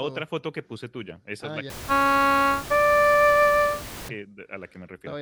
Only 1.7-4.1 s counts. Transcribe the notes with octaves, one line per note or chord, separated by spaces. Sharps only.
C#4
D5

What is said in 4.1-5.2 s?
que, a la que me refiero.